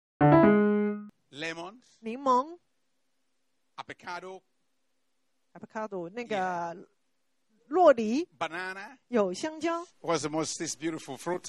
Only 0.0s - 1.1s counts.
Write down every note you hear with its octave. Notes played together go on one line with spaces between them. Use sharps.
D3
E4
G#3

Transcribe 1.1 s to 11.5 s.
lemons, 柠檬、avocado, avocado 那个 洛梨， banana. 有香蕉， What's the most this beautiful fruit?